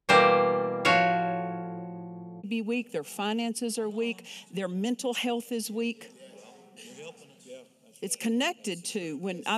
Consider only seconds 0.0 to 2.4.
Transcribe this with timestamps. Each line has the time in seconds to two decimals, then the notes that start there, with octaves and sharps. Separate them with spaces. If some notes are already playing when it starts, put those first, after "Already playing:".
0.09 B2 E3 G3 A#3 C4 C5
0.85 A2 F3 F#4 C#5 F5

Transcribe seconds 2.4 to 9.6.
be weak, their finances are weak, their mental health is weak. It's connected to when, I